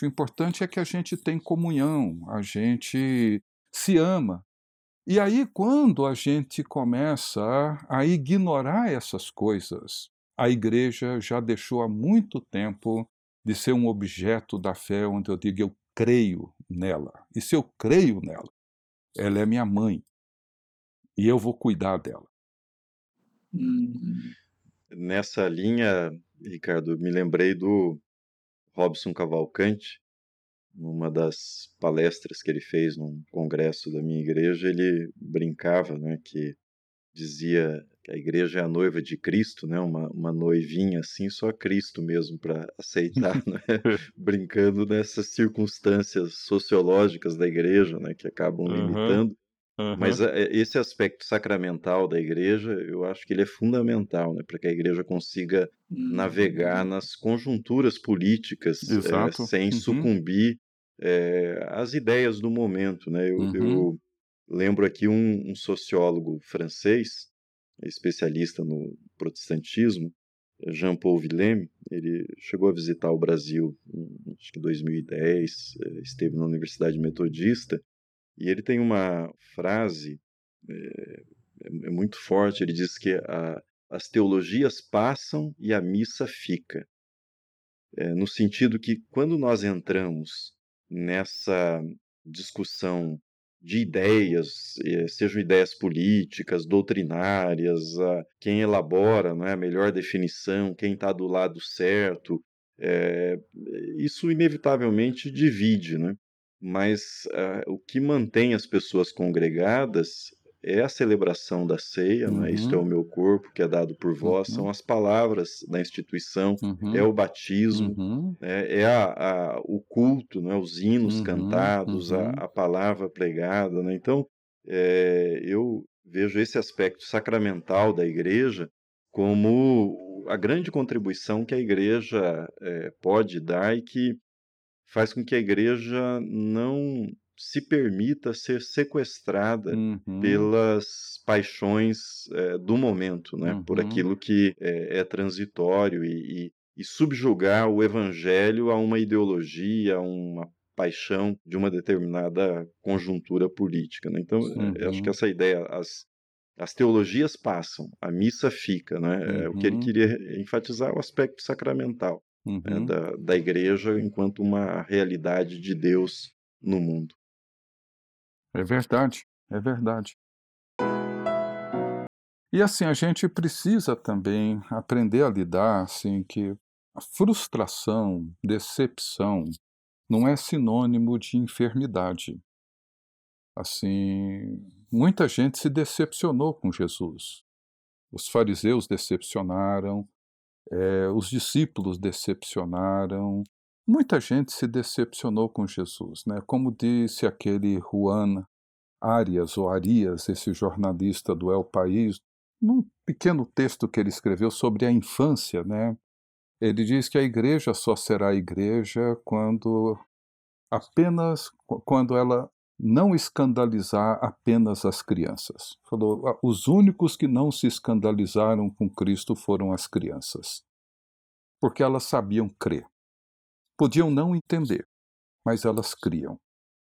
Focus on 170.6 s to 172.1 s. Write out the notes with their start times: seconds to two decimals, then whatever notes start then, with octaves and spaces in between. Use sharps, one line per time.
170.79 B2 G#3 B3 E4 B4
171.26 E5
171.73 B2 F#3 B3 D#4 F5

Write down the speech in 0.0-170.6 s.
O importante é que a gente tem comunhão, a gente se ama. E aí, quando a gente começa a ignorar essas coisas, a igreja já deixou há muito tempo de ser um objeto da fé onde eu digo eu creio nela. E se eu creio nela, ela é minha mãe. E eu vou cuidar dela. Uhum. Nessa linha, Ricardo, me lembrei do Robson Cavalcante, numa das palestras que ele fez num congresso da minha igreja, ele brincava, né, que dizia que a igreja é a noiva de Cristo, né, uma, uma noivinha assim, só Cristo mesmo para aceitar, né, brincando nessas circunstâncias sociológicas da igreja, né, que acabam uhum. limitando. Uhum. Mas é, esse aspecto sacramental da igreja, eu acho que ele é fundamental, né, para que a igreja consiga uhum. navegar nas conjunturas políticas é, sem uhum. sucumbir é, às ideias do momento, né. Eu, uhum. eu lembro aqui um, um, sociólogo francês, especialista no protestantismo, Jean-Paul Villeme, ele chegou a visitar o Brasil em acho que 2010, é, esteve na Universidade Metodista, e ele tem uma frase é, é muito forte. Ele diz que a, as teologias passam e a missa fica. É, no sentido que quando nós entramos nessa discussão de ideias, é, sejam ideias políticas, doutrinárias, quem elabora não é, a melhor definição, quem está do lado certo, é, isso inevitavelmente divide. Né? Mas uh, o que mantém as pessoas congregadas é a celebração da ceia, uhum. né? isto é o meu corpo que é dado por vós, uhum. são as palavras da instituição, uhum. é o batismo, né? é a, a, o culto, né? os hinos uhum. cantados, a, uhum. a, palavra pregada. Né? Então, é, eu vejo esse aspecto sacramental da igreja como a grande contribuição que a igreja é, pode dar e que faz com que a igreja não se permita ser sequestrada uhum. pelas paixões é, do momento, né? Uhum. por aquilo que é, é transitório e, e, e, subjugar o evangelho a uma ideologia, a uma paixão de uma determinada conjuntura política. Né? Então, uhum. acho que essa ideia, as, as teologias passam, a missa fica. Né? o que ele uhum. queria enfatizar é o aspecto sacramental uhum. né, da, da igreja enquanto uma realidade de Deus no mundo. É verdade, é verdade.